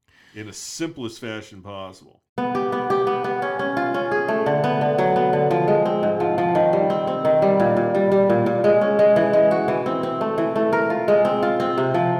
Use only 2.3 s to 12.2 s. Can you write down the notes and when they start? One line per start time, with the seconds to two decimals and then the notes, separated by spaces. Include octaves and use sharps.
2.38 B3
2.55 G4
2.72 B3
2.90 G4
3.07 B3
3.24 B3
3.42 C#4
3.59 C#4
3.77 F4
3.94 C#4
4.11 G#4
4.28 A3
4.46 D3
4.64 B3
4.81 D3
4.98 F#3
5.16 B3
5.33 D3
5.51 F3
5.68 G#3
5.86 C4
6.03 G#2
6.20 F3
6.38 F3
6.55 D#3
6.73 G3
6.90 C4
7.07 C4
7.25 D#3
7.42 G3
7.60 A#2
7.77 A#2
7.95 G3
8.12 G3
8.30 A#2
8.46 A#2
8.64 G#3
8.81 C#4
8.99 G#3
9.16 E3
9.33 G#3
9.51 F#4
9.68 E3
9.86 C4
10.03 C4
10.21 A3
10.38 E3
10.56 A3
10.73 A#4
10.90 F4
11.08 G#3
11.25 C4
11.43 F4
11.60 C4
11.78 C3
11.94 F3